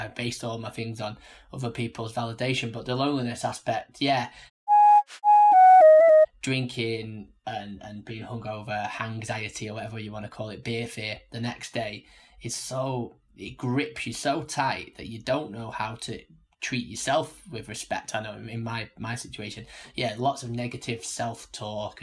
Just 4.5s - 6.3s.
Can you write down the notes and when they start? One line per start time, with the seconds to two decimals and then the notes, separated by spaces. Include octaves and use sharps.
4.69 G#5
5.25 G#5
5.53 F#5
5.81 D#5
6.00 E5
6.09 D#5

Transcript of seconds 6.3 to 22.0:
drinking and, and being hungover, anxiety or whatever you want to call it, beer fear the next day is so, it grips you so tight that you don't know how to treat yourself with respect. I know in my, my situation, yeah, lots of negative self talk.